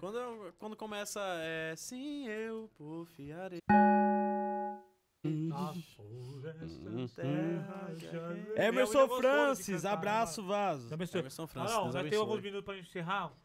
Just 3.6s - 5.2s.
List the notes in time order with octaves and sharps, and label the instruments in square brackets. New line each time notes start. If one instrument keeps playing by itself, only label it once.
[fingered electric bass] G#3 [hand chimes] F#4 D5 [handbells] G#5 F#6 A#6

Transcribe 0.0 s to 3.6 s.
Quando, quando começa, é sim, eu porfiarei.